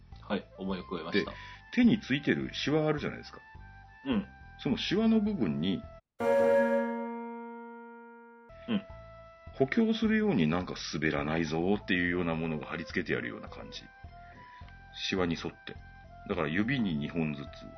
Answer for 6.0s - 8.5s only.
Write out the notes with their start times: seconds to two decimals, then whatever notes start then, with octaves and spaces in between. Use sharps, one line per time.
6.20 A#3 C#5
6.40 A#3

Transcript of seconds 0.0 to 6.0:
はい。思い浮かべました。、手についてるシワあるじゃないですか。うん。そのシワの部分に